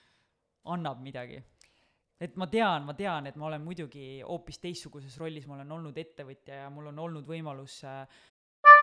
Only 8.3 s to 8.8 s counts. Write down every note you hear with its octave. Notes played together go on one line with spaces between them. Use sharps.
D5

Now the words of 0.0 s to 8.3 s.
annab midagi et ma tean, ma tean, et ma olen muidugi hoopis teistsuguses rollis, ma olen olnud ettevõtja ja mul on olnud võimalus äh,